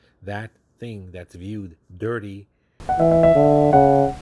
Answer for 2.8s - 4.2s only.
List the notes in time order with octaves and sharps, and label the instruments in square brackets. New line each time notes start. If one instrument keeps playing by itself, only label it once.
[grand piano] F#5
[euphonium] E3 [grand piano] E5
[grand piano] E5
E5
[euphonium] D3
[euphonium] C#3 [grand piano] F#5